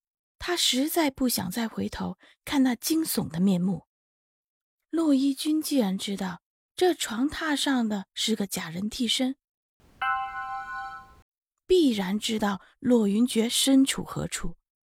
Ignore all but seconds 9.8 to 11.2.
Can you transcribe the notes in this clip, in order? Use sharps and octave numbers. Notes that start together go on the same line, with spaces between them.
G5 C6 E6 F#6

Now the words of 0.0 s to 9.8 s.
他实在不想再回头看那惊悚的面目。洛伊君既然知道这床榻上的是个假人替身，